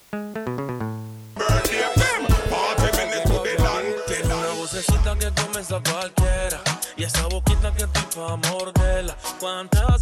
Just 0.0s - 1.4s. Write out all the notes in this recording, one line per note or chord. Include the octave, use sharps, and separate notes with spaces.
G#3
A3
B2
C#3
B2
A2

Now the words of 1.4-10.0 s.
birthday. 40 minutes to the done. Una vocecita que comienza cualquiera. Y esa boquita que estoy pa' morderla. Cuántas